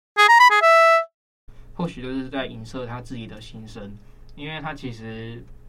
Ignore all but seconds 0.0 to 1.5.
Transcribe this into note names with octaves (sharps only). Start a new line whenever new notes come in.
G#4
A#5
B5
G#4
E5